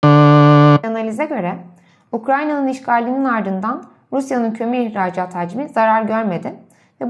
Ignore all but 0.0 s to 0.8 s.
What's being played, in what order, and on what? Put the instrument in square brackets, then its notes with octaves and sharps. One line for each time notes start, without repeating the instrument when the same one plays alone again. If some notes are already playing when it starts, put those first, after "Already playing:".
[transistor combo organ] D3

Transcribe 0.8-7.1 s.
analize göre Ukrayna'nın işgalinin ardından Rusya'nın kömür ihracat hacmi zarar görmedi ve